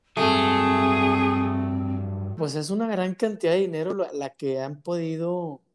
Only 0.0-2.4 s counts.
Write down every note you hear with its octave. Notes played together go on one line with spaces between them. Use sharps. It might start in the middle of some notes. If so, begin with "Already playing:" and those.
G2 F#3 A3 C4 G#4